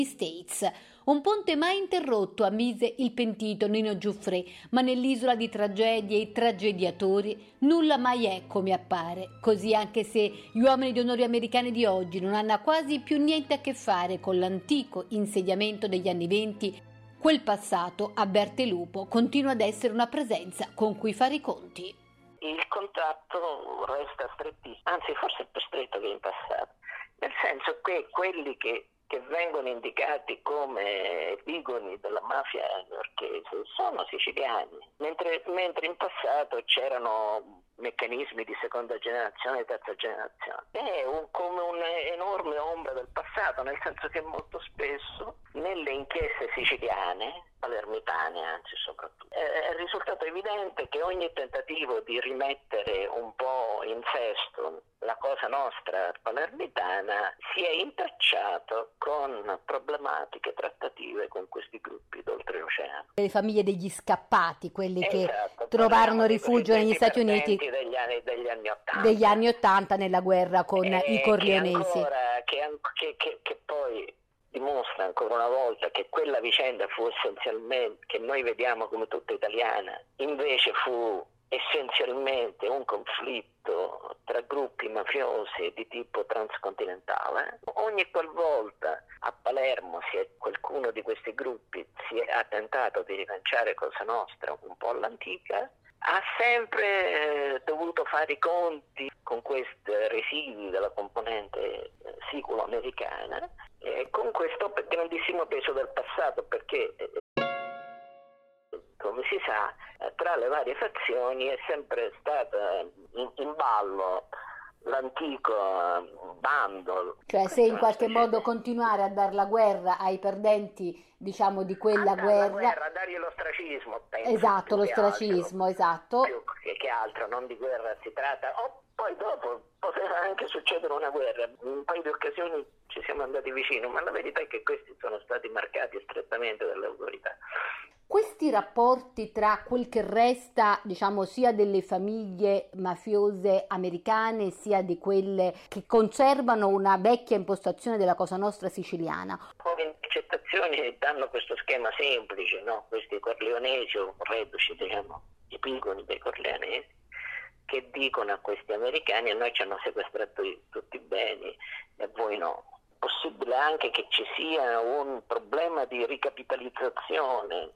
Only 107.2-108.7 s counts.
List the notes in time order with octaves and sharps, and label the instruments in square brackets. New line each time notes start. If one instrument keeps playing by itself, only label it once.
[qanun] C#5 F5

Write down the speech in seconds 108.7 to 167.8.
come si sa tra le varie fazioni è sempre stata in, in ballo l'antico bando. Cioè se in qualche modo continuare a dare la guerra ai perdenti, diciamo, di quella guerra... guerra, a dargli l'ostracismo. Penso, esatto, l'ostracismo, altro. esatto. Più che, altro, non di guerra si tratta. O poi dopo poteva anche succedere una guerra. In un paio di occasioni ci siamo andati vicino, ma la verità è che questi sono stati marcati strettamente dalle autorità. Questi rapporti tra quel che resta, diciamo, sia delle famiglie mafiose americane sia di quelle che conservano una vecchia impostazione della Cosa Nostra siciliana. Le intercettazioni danno questo schema semplice, no? questi corleonesi o reduci, diciamo, i piconi dei corleonesi, che dicono a questi americani a noi ci hanno sequestrato tutti i beni e voi no possibile anche che ci sia un problema di ricapitalizzazione